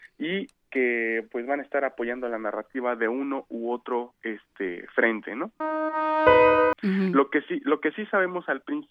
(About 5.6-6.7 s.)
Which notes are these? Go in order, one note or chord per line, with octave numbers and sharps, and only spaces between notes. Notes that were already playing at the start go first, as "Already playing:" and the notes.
Already playing: D#4
D#4
B4